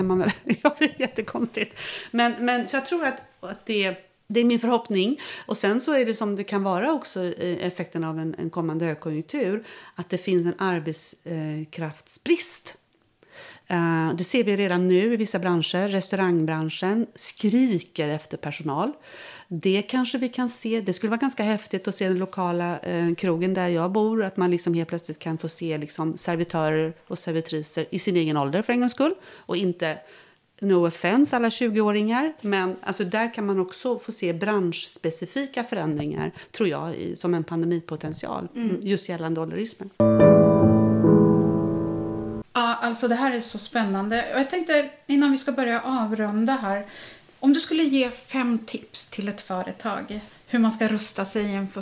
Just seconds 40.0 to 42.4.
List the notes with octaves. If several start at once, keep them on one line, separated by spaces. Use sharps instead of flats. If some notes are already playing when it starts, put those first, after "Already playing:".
Already playing: A2 D5
E3 G#3 D5
A2
E3 G#3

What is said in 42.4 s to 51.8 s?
Ja, alltså det här är så spännande. Och jag tänkte innan vi ska börja avrunda här. Om du skulle ge fem tips till ett företag hur man ska rusta sig inför